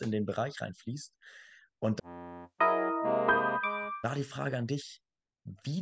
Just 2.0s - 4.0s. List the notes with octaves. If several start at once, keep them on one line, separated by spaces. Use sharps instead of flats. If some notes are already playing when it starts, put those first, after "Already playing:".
F2
F#3 E4 G#4 A#4 D#5
C3 G#3 A#3
B5 D#6 G6
G#3 D6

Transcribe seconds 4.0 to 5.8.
da die Frage an dich, wie